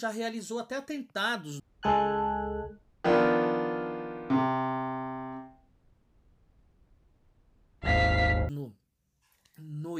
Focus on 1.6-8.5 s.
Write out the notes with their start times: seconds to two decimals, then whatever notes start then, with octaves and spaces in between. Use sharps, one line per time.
1.83 C#2 G#3 A4 G#5 F#6
3.04 D#3 F3 B3 D4 F4
4.30 C3
7.83 D#1 G#1 G#2 F5 B6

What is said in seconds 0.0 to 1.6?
já realizou até atentados